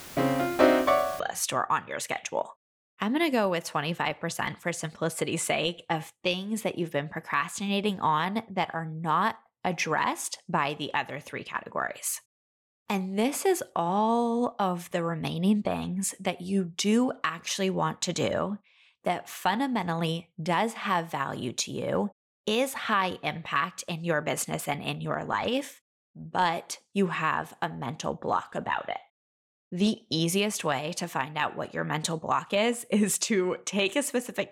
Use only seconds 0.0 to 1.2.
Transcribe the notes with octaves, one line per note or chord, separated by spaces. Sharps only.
C#3 C4
F4
C4 D4 D#4 F#4 C5 E5
C#5 D5 E5 F#5 C#6 D6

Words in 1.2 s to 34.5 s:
list or on your schedule. I'm going to go with 25% for simplicity's sake of things that you've been procrastinating on that are not addressed by the other three categories. And this is all of the remaining things that you do actually want to do that fundamentally does have value to you, is high impact in your business and in your life, but you have a mental block about it. The easiest way to find out what your mental block is is to take a specific